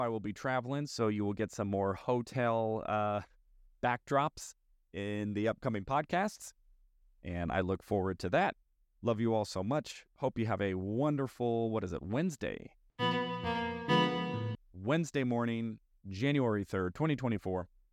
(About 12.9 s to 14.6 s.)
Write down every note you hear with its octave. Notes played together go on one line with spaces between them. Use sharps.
A#2 F3 B3
F2 A#3
D3 F3 G#3 B3
A2